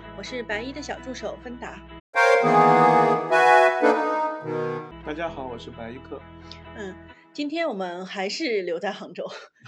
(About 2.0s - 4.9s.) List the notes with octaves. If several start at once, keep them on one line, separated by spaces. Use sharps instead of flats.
A#4 C5 C#5 F5 G5
D#3 E3 A#3 B3 G#4
F#4 B4 E5 G#5
A#3 D4 D#4 A4 B4
D#4
B2 D#3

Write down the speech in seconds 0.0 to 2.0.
我是白衣的小助手芬达。